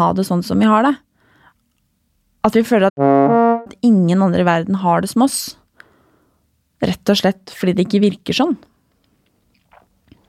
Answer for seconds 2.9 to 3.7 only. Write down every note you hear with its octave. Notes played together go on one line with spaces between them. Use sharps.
C#3
A#3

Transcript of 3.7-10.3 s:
at ingen andre i verden har det som oss. Rett og slett fordi det ikke virker sånn.